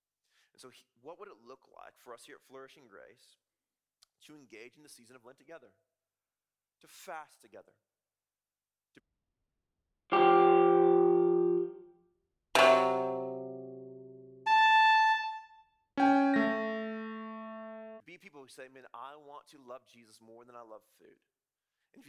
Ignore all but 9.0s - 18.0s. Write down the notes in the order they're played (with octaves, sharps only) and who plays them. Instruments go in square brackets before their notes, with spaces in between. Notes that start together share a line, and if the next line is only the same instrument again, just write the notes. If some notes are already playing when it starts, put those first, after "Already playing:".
[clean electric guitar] F3 G4
[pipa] C3 F#3
[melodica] A5
[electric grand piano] C#4 G5 G#5
A3 A#6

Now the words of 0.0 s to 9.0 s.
And so, he, what would it look like for us here at Flourishing Grace to engage in the season of Lent together, to fast together, to